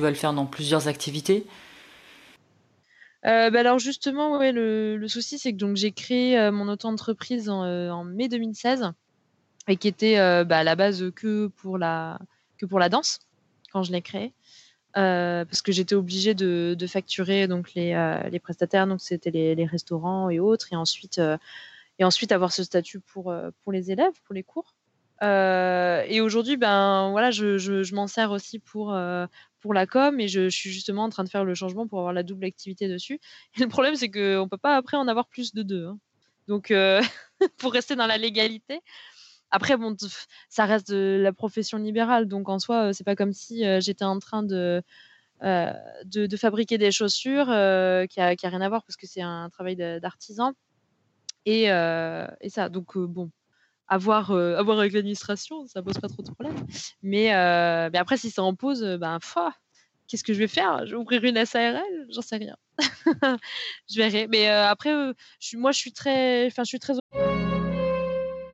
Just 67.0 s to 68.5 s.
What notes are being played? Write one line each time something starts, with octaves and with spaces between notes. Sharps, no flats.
C2 C3 F3 G#3 C#5
C5